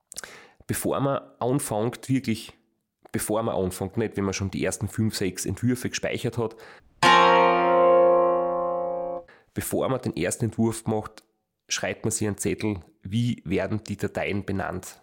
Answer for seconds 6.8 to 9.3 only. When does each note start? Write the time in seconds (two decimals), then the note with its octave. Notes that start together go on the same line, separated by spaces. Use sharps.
7.03 F3 C4 C#4 A#4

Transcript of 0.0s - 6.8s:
Bevor man anfängt, wirklich, bevor man anfängt, nicht wenn man schon die ersten fünf, sechs Entwürfe gespeichert hat,